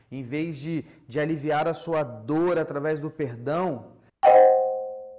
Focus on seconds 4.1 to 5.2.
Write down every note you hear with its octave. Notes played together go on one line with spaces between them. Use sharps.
C5 D#5 F#5 G5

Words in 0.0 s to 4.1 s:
Em vez de, de aliviar a sua dor através do perdão,